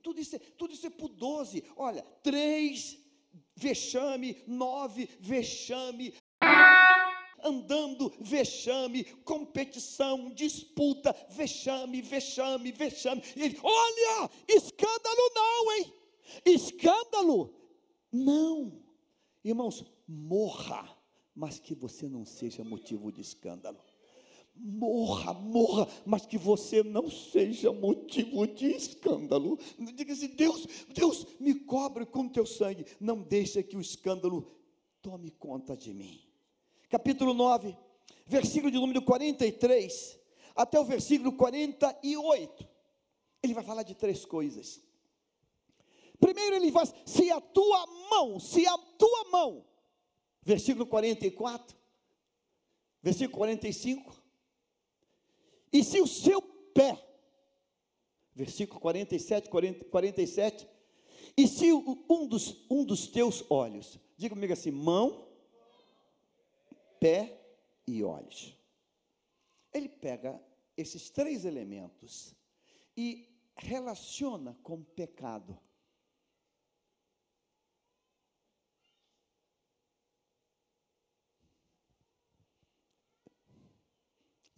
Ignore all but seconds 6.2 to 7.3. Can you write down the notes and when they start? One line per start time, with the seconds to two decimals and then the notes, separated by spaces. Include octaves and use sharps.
6.43 E4
6.48 D4
6.53 F#4